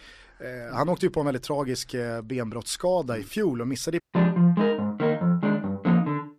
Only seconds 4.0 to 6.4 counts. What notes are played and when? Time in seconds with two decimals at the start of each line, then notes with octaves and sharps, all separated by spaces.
4.15 F3 G#3 D4 G4
4.36 F3
4.57 G#3 D#4 A#4
4.78 G#2
5.00 D#3 A#3 D#4
5.21 F2
5.43 D#3 G#3 D4
5.64 G2
5.85 D3 F3 A#3 D#4
6.06 D3